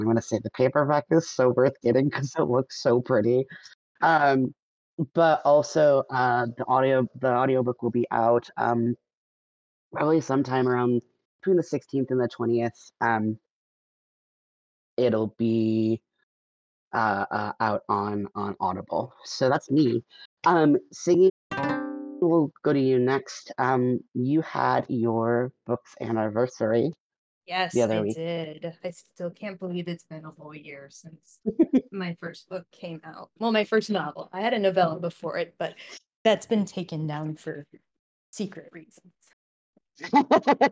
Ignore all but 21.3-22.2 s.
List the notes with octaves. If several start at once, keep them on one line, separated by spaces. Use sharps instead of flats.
G4
C#3
D4
C4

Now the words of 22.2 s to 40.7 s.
we'll go to you next. Um, you had your book's anniversary. Yes, I week. did. I still can't believe it's been a whole year since my first book came out. Well, my first novel. I had a novella before it, but that's been taken down for secret reasons.